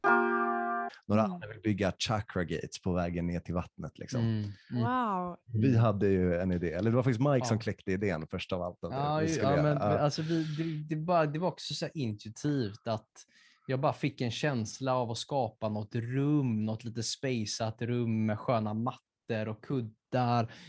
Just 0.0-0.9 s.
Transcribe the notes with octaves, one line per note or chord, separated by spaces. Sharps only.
A#3 F4 G4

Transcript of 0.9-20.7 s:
Några Mm. andra vill bygga chakra gates på vägen ner till vattnet. Liksom. Mm, mm. wow. Vi hade ju en idé, eller det var faktiskt Mike som Ja. kläckte idén först av allt. Det. Ja, vi ju- skulle ja, göra. men, Ja. alltså, vi, det, det, bara, det var också så intuitivt att jag bara fick en känsla av att skapa något rum, något lite spaceat rum med sköna mattor och kuddar